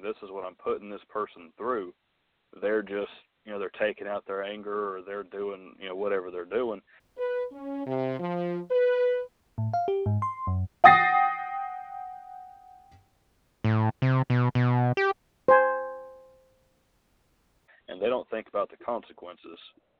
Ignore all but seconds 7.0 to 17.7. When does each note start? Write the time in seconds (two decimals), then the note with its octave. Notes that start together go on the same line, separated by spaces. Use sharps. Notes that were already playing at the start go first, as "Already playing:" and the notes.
7.17 B4
7.52 C#4
7.86 C3
8.19 F3
8.70 B4
9.58 A2
9.74 F5
9.88 G4
10.06 G#2
10.22 C6
10.47 F#2
10.84 F#5 G5 D#6 A6 A#6 C7
13.64 A2
14.02 C3
14.30 B2
14.55 B2
14.97 G4
15.48 C5 G#5